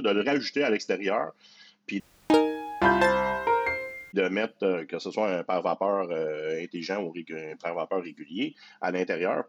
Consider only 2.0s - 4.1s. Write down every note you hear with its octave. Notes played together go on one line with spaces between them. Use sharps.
D#4 A#4 G#5
C2 F4 B5 G6
C5 A5 A6
A#4
C7